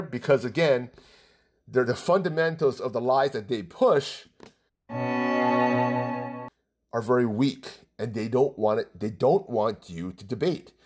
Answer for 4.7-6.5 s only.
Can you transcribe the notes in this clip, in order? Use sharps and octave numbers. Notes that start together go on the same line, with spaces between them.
B2 C#4 A5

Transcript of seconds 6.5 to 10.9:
are very weak and they don't want it, they don't want you to debate.